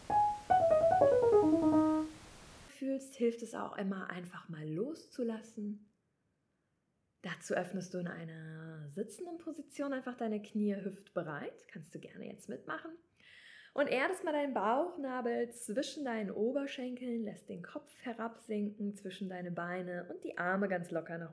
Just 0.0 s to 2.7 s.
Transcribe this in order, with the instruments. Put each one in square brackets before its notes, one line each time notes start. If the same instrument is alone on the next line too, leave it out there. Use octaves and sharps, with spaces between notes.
[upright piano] G#5
F#5
E5
D#5
E5
F#5
C#5
B4
A#4
G#4
D#4
E4
D#4
D#4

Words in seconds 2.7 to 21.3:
fühlst, hilft es auch immer, einfach mal loszulassen. Dazu öffnest du in einer sitzenden Position einfach deine Knie hüftbereit. Kannst du gerne jetzt mitmachen. Und erdest mal deinen Bauchnabel zwischen deinen Oberschenkeln, lässt den Kopf herabsinken zwischen deine Beine und die Arme ganz locker nach